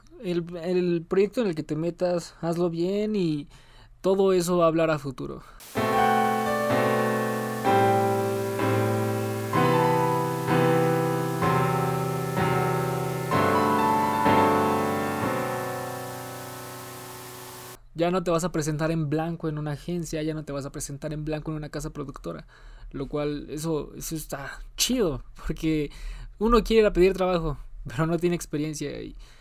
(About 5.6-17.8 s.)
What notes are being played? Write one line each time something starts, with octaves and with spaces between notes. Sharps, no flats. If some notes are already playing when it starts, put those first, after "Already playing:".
B2 A3 C4
G5
F#5
D5
B2 A3 C4
A2 G3 C4 G5
A2 G3 C4
C3 E3 B3 C6
B5
A5
B5
C3 E3 B3
E2 C3 F#3 C6
E2 C3 F#3
G2 D3 F#3 A3 C4 C6
B5
A5
B5
A5
G2 D3 F#3 A3 C4 G5
A5
B2 F#3 C4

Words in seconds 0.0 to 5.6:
El, el proyecto en el que te metas, hazlo bien y todo eso va a hablar a futuro.